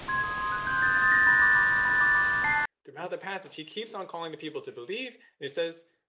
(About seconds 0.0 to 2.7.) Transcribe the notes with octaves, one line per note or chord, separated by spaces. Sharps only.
C6 G#6
D#6
C6
F#6
C6 G6
D#6 A6
C6 A6
F#6 A#6
B5 A6
D6
B5
F#6
B5 A6
D6
B5
F#6
A5 C7